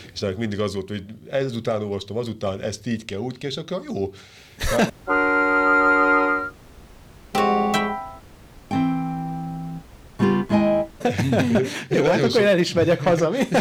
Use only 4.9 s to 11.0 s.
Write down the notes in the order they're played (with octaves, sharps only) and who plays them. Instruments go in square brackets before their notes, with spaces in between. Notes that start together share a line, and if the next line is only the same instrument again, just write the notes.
[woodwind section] F#3 D4 A#4 C6 D#6 F6
[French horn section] F2 G3 G#3 [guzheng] C4 F#4 [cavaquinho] G4 C#5
[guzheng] E5 G5 B5
[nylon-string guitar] E3 C4 G5
C#3 G3 B3 D4 F4 G4
D#2 G#3 E4 D#5 G5 G#5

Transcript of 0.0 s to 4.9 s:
És ennek mindig az volt, hogy ezután olvastam, azután ezt így kell, úgy kell, és akkor jó.